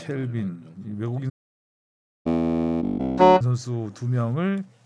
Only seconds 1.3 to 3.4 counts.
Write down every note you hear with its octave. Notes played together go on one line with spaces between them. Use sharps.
E2
G1
C2
D2 F#3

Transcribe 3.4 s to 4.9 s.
선수 두 명을